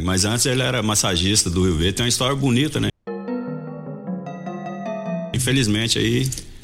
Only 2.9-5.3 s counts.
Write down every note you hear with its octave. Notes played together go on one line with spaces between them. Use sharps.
G3 A#4
B3 B4
D#3
G#3
D3
F#3
D#3 F5
G3 F5
G3 F5
A#3 E5
F3 E5